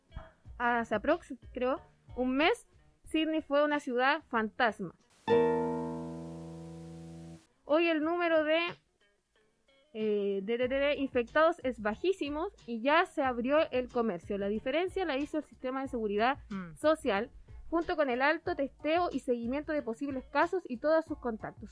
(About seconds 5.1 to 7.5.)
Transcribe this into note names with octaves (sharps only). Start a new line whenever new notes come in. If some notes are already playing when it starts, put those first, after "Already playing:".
E2 A#4 A5